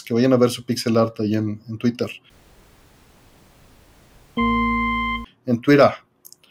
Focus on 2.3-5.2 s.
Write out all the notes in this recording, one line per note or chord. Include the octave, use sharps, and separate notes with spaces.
A1 A#3 C6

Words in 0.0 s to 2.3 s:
Que vayan a ver su pixel art ahí en, en Twitter.